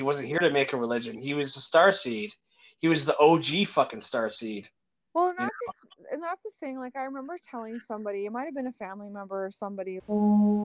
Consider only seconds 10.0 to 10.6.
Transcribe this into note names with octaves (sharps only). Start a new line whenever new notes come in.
G#3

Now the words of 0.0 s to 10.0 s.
wasn't here to make a religion. He was the star seed. He was the OG fucking star seed. Well and You that's the, and that's the thing like i remember telling somebody it might have been a family member or somebody